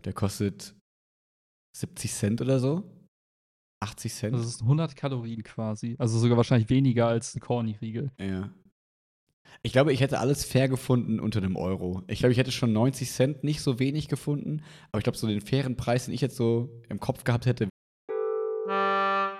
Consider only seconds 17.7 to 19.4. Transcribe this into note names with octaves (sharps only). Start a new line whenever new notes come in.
G4 A4 B4
G3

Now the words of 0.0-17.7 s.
Der kostet 70 Cent oder so. 80 Cent. Das ist 100 Kalorien quasi. Also sogar wahrscheinlich weniger als ein Corny-Riegel. ja. Ich glaube, ich hätte alles fair gefunden unter einem Euro. Ich glaube, ich hätte schon 90 Cent nicht so wenig gefunden. Aber ich glaube, so den fairen Preis, den ich jetzt so im Kopf gehabt hätte,